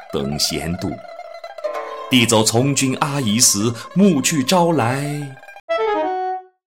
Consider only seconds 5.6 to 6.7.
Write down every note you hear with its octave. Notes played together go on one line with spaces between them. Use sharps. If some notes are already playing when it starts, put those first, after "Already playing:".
E5
A4
G#4
D#4
F#4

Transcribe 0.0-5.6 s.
等闲度。弟走从军阿姨死，暮去朝来